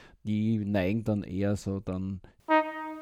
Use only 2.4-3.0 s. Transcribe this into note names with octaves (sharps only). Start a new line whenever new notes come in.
D#4